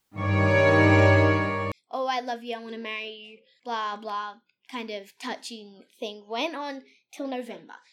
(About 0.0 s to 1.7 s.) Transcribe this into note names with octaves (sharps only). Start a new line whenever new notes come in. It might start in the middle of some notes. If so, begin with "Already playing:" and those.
G2 D#3 C#5 D5